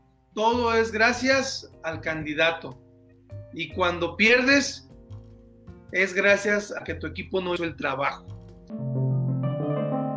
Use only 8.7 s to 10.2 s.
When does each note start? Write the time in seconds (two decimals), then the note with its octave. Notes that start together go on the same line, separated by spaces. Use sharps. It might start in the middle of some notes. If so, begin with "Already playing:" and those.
Already playing: A3 D5
8.78 C3
8.95 C3
9.11 F3
9.28 C4
9.43 D3 D5
9.60 D3 D#5
9.70 D5
9.77 A3 C5
9.92 C4